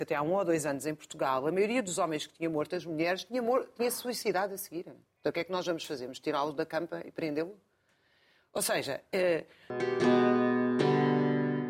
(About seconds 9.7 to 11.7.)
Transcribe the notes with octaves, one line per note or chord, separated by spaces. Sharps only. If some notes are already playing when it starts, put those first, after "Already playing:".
Already playing: B2 G#3 B3
G4
B2 G#3 B3
D3 G3 B3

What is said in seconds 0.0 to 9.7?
que até há um ou dois anos em Portugal, a maioria dos homens que tinha morto as mulheres tinha, tinha suicidado a seguir. Então o que é que nós vamos fazer? Vamos tirá-lo da campa e prendê-lo? Ou seja, eh,